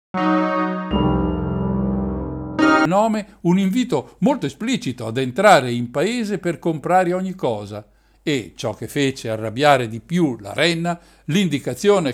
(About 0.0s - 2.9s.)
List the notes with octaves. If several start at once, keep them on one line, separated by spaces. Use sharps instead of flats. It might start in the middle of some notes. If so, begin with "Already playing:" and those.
F#3 D#4
F1 C2 G3 F7
C#4 D#4 G4 F6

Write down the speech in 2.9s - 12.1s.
nome un invito molto esplicito ad entrare in paese per comprare ogni cosa e, ciò che fece arrabbiare di più la renna, l'indicazione